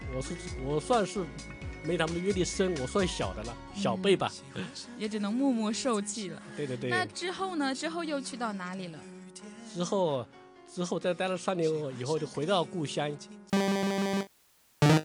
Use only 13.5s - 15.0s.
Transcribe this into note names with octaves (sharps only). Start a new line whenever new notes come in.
G3
D3
D#3